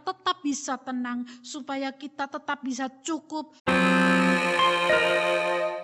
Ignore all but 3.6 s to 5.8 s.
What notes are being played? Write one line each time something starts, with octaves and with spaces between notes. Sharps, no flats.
F3 F#3 C4
C6
A#4 D#5
D#5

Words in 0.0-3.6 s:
tetap bisa tenang, supaya kita tetap bisa cukup,